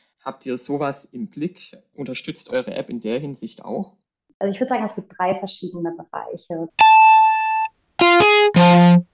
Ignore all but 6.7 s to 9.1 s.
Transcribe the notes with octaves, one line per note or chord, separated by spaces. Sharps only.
A5
F4
G#4
F3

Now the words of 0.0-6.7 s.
Habt ihr sowas im Blick? Unterstützt eure App in der Hinsicht auch? Also ich würde sagen, es gibt drei verschiedene Bereiche.